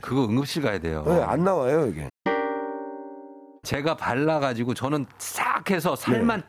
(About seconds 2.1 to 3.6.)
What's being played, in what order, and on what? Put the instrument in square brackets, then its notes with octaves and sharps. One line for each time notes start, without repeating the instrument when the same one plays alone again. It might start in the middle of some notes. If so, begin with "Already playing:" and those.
[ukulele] C#4 D4 G4 A#4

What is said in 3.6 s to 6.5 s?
제가 발라가지고 저는 싹 해서 살만 네.